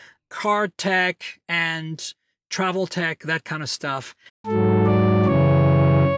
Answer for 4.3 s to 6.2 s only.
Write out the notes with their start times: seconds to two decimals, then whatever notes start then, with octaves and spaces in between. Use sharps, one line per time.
4.46 G#2 A4
4.52 F#3
4.86 D5
5.26 F#2 C#3 E3 C#5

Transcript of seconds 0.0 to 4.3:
car tech, and travel tech, that kind of stuff.